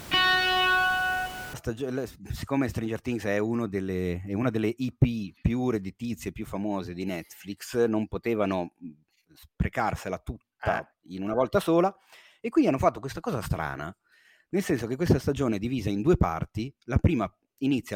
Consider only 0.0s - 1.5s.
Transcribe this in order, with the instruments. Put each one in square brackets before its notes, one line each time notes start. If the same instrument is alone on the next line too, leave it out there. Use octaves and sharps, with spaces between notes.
[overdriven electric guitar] F#4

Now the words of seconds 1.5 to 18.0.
stagione, siccome Stranger Things è, delle, è, una delle IP più redditizie, più famose di Netflix, non potevano sprecarsela tutta eh. in una volta sola e quindi hanno fatto questa cosa strana, nel senso che questa stagione è divisa in due parti, la prima inizia